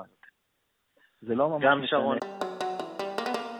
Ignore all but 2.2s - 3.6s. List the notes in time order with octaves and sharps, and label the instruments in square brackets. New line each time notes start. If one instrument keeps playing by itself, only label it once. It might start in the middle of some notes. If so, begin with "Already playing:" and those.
[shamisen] G3
F#3
F#3
E3
G3
A#3
B3
A#3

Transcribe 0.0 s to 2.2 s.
יותר. זה לא ממש גם שרון